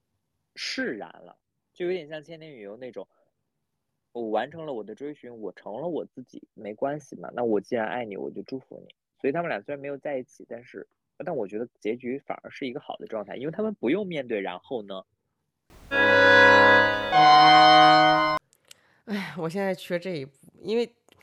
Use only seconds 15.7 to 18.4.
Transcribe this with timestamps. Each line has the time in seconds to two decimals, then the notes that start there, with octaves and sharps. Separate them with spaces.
15.92 G#2 C#4 B4
17.13 D#3 F#5 C6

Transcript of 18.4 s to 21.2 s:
哎，我现在缺这一步，因为